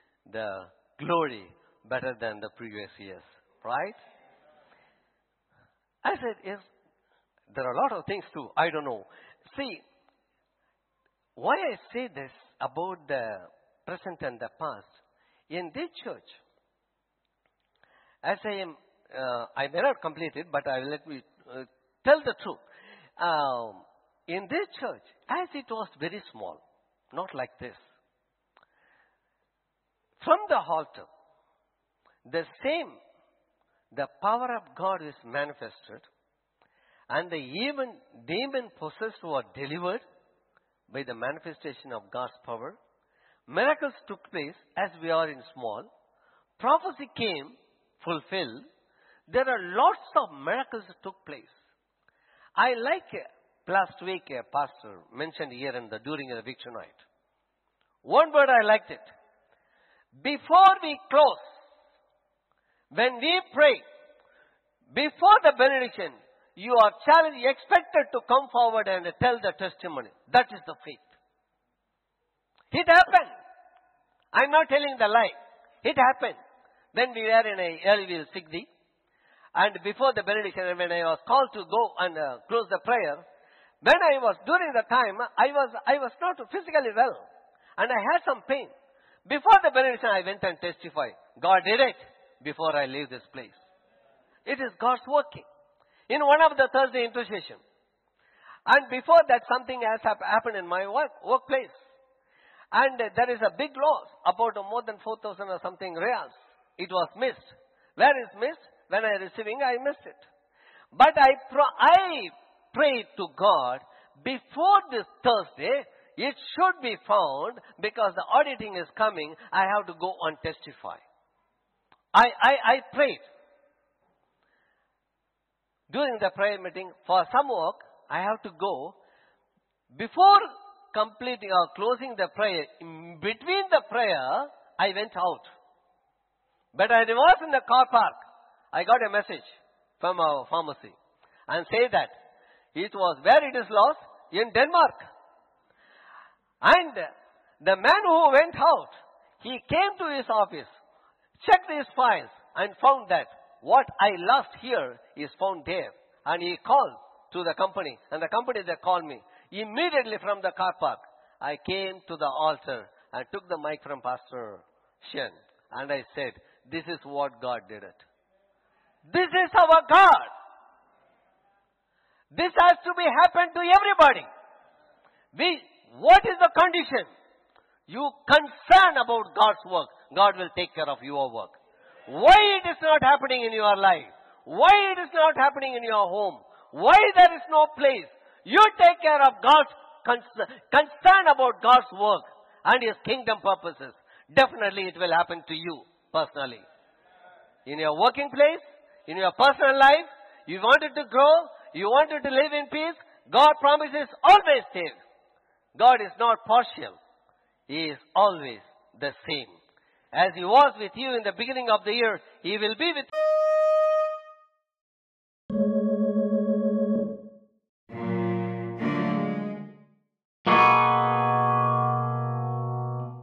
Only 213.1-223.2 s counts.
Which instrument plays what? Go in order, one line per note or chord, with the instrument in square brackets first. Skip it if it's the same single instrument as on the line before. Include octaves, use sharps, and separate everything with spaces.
[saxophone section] D#5
[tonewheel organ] G#3 A3 C#5
[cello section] A#2 F#3
D3 F3 F#3 A3 A#3 F#4
G#3
[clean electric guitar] B2 A#3 F#4 G#4 A4 B4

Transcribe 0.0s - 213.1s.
the glory better than the previous years. Right? I said, yes, there are a lot of things too. I don't know. See, why I say this about the present and the past, in this church, as I am, uh, I may not complete it, but I let me uh, tell the truth. Um, in this church, as it was very small, not like this, from the altar, the same, the power of God is manifested, and the even demon possessed were delivered by the manifestation of God's power. Miracles took place as we are in small. Prophecy came fulfilled. There are lots of miracles that took place. I like uh, last week a pastor mentioned here in the during the victory night. One word I liked it. Before we close, when we pray, before the benediction, you are challenged, expected to come forward and tell the testimony. That is the faith. It happened. I'm not telling the lie. It happened. When we were in a Elville Sigdi, and before the benediction, when I was called to go and uh, close the prayer, when I was, during the time, I was, I was not physically well. And I had some pain. Before the benediction, I went and testified. God did it before I leave this place. It is God's working. In one of the Thursday intercession. And before that, something has happened in my work, workplace. And there is a big loss, about more than 4,000 or something reals. It was missed. Where is missed? When I receiving, I missed it. But I, pro- I prayed to God before this Thursday, it should be found because the auditing is coming. I have to go and testify. I, I, I prayed. During the prayer meeting, for some work, I have to go. Before completing or closing the prayer, in between the prayer, I went out. But I was in the car park. I got a message from our pharmacy and say that it was where it is lost in Denmark. And the man who went out, he came to his office, checked his files and found that what I lost here is found there. And he called to the company and the company they called me. Immediately from the car park, I came to the altar and took the mic from Pastor Shen and I said, this is what God did it. This is our God. This has to be happened to everybody. We, what is the condition? You concern about God's work. God will take care of your work. Why it is not happening in your life? Why it is not happening in your home? Why there is no place? You take care of God's concern, about God's work and His kingdom purposes. Definitely it will happen to you personally. In your working place, in your personal life, you wanted to grow, you wanted to live in peace, God promises always same. God is not partial. He is always the same. As He was with you in the beginning of the year, He will be with